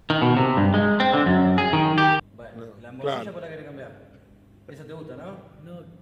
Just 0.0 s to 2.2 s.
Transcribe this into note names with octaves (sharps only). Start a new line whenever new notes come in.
D#3
B2
C3
G2
G#3
C4
D3
F#2
G#4
D#3
G4